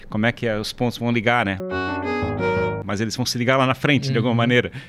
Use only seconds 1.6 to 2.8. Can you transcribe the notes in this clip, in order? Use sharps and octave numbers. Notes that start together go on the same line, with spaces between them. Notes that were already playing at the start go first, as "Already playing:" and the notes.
Already playing: F#3
F#2 F#4
D4
B3 G#4
G#1
F#3 A#4
G#1